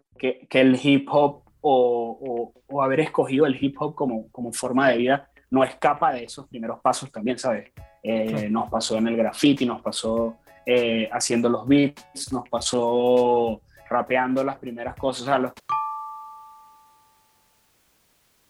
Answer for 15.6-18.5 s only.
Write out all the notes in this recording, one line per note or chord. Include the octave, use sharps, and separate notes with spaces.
A5 D6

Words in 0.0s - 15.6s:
que, que el hip hop o, o, haber escogido el hip hop como, como forma de vida no escapa de esos primeros pasos también, ¿sabes? Eh, nos pasó en el graffiti, nos pasó eh, haciendo los beats, nos pasó rapeando las primeras cosas. O sea, los,